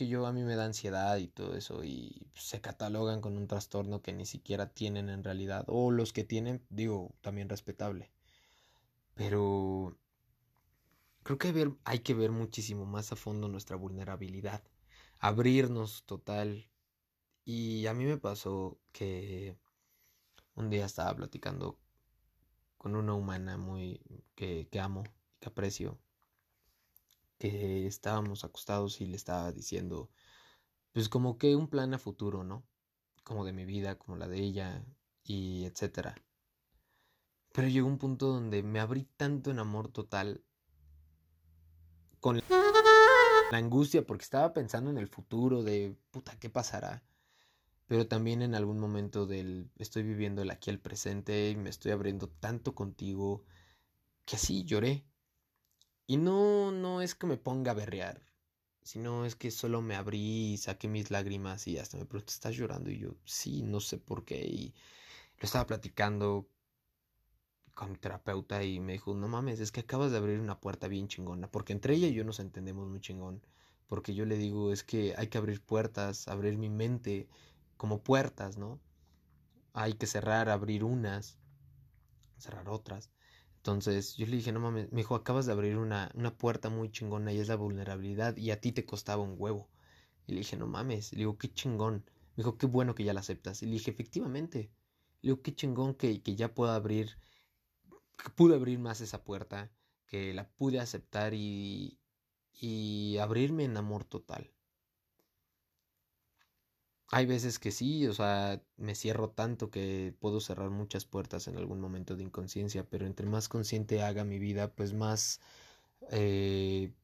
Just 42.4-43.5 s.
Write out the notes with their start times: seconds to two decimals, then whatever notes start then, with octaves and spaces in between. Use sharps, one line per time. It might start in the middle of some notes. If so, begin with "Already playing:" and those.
42.50 F#4
42.62 G#4
42.73 A4
42.84 A4
43.08 C5
43.15 B4
43.23 A#4
43.31 A4